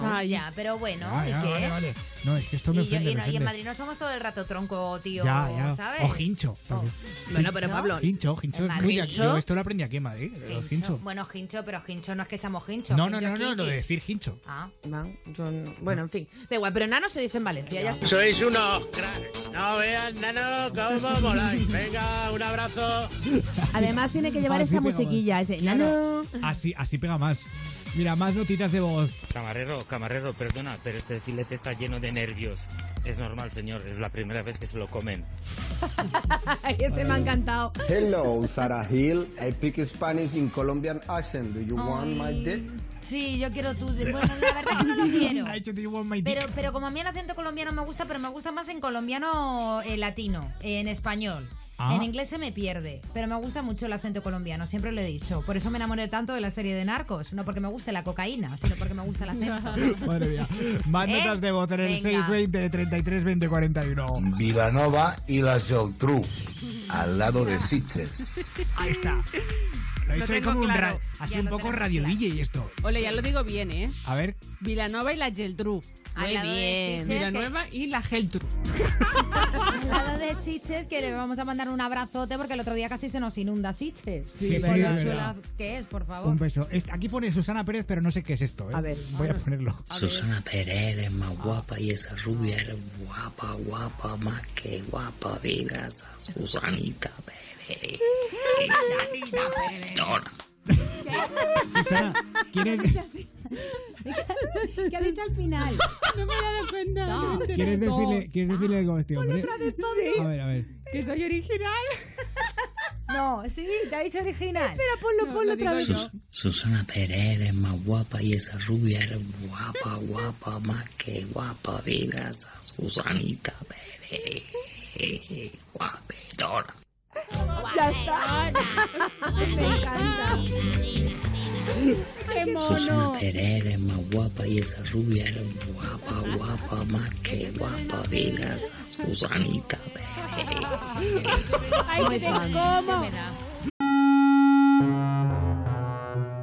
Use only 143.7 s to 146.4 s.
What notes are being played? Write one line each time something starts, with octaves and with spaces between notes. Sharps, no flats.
C#4
C#3
F2
B2